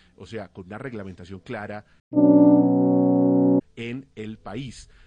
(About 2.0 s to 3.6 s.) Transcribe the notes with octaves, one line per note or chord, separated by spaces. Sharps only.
B2 F#3 C#4 D4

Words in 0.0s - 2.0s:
o sea, con una reglamentación clara